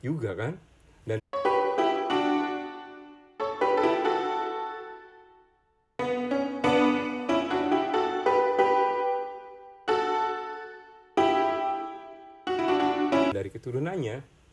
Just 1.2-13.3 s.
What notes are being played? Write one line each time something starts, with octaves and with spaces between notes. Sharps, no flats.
C#5
G4 B4
E4 G4
D4 F#4
A4 C#5
G4 B4
A4
E4 G4
F#4 A4
B3
C#4
B3 D4
C#4 E4
D4 F#4
E4 G4
F#4 A4
G4 B4
G4 B4
F#4 A4
E4 G4
F#4
E4
D4 F#4
D4 F#4
C#4 E4